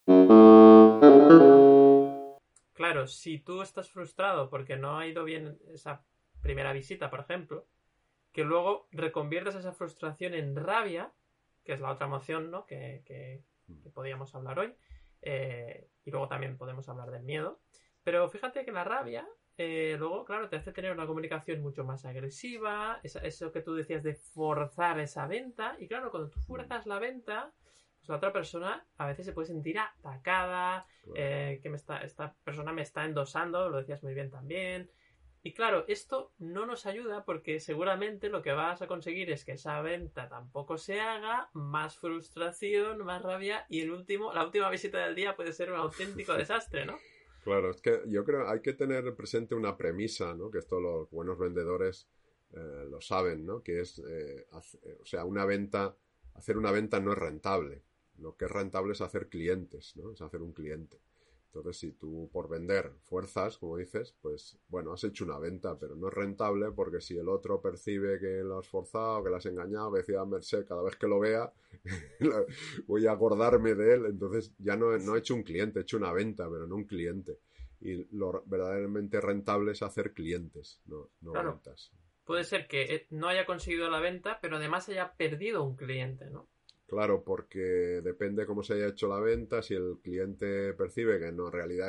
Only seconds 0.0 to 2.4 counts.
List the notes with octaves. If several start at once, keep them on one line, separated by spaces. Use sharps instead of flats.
F#2
A2
D3
C#3
D3
E3
C#3